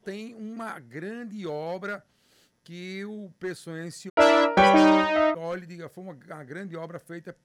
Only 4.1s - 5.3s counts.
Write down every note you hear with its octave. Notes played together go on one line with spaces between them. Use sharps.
D4 E4 A#4 E5
G3 B4 C#5 G5 B5
D#4
E5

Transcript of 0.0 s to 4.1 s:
tem uma grande obra que o pessoense